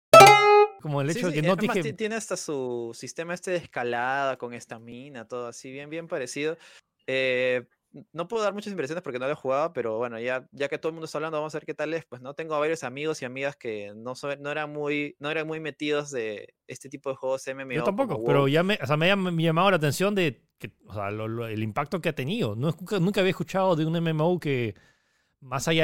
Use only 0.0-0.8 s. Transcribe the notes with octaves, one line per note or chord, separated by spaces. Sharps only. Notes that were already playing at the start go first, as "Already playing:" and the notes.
E5
G4
G#4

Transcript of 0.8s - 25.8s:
como el hecho de que no dije... Tiene hasta su sistema este de escalada con estamina, todo así, bien, bien parecido. Eh, no puedo dar muchas impresiones porque no lo he jugado, pero bueno, ya, ya que todo el mundo está hablando, vamos a ver qué tal es. Pues no tengo varios amigos y amigas que no, no, eran, muy, no eran muy metidos de este tipo de juegos MMO. Yo tampoco, pero ya me, o sea, me, ha, llamado la atención de que, o sea, el impacto que ha tenido. No, nunca había escuchado de un MMO que más allá